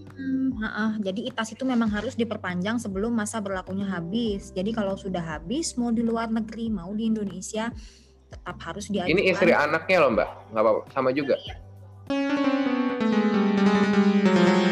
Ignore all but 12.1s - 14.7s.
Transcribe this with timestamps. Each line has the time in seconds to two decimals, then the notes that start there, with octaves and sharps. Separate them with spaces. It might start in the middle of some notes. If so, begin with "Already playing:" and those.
Already playing: C#4
12.30 D4
12.37 C#4
12.44 C4
12.66 B3
12.90 B3
13.00 A3
13.12 G#3
13.34 G3
13.57 G3
13.66 G#3
13.75 G3
13.83 G#3
13.93 G3
14.25 F#3
14.36 F3
14.47 F#3